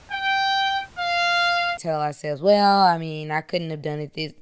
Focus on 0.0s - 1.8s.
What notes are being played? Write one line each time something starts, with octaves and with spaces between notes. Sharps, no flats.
G5
F5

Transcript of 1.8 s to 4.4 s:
tell ourselves, well, I mean, I couldn't have done it this,